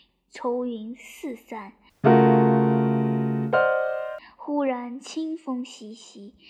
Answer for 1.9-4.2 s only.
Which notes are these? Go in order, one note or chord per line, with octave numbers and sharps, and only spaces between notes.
C#3 A3 F4 F#4 A#4
C5 D5 D#5 F#5 F6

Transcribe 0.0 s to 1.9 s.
愁云四散，